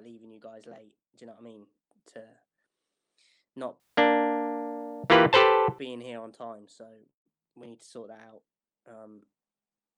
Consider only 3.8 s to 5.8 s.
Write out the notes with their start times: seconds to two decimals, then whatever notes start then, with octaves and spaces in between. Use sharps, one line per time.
3.97 A#3 D4
5.10 E3 A#3 F4 G4 B4
5.33 G4 A4 B4 C5 A5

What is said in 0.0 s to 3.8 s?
leaving you guys late. Do you know what I mean? To not